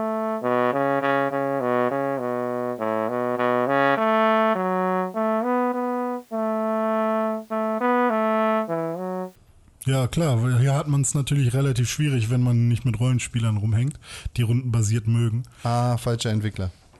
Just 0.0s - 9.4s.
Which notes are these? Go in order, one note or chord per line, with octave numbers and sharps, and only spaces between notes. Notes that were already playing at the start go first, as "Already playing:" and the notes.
Already playing: A3
B2
C#3
C#3
C#3
B2
C#3
B2
A2
B2
B2
C#3
A3
F#3
A3
B3
B3
A3
A3
B3
A3
E3
F#3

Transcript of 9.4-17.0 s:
Ja, klar, weil hier hat man es natürlich relativ schwierig, wenn man nicht mit Rollenspielern rumhängt, die rundenbasiert mögen. Ah, falscher Entwickler.